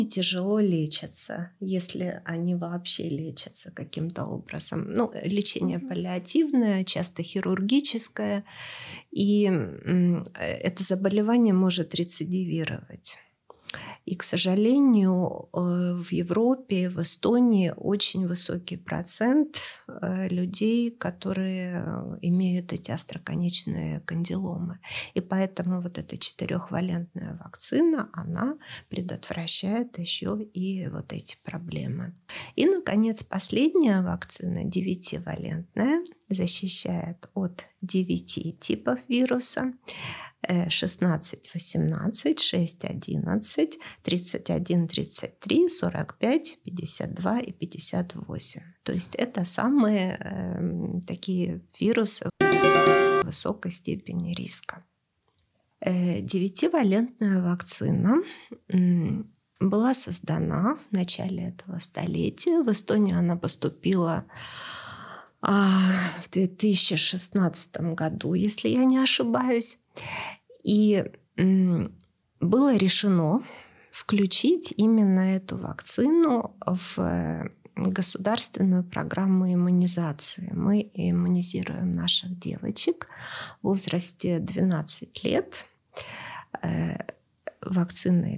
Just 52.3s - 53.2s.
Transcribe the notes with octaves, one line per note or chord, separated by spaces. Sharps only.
G4
G4
C#5
F5
G4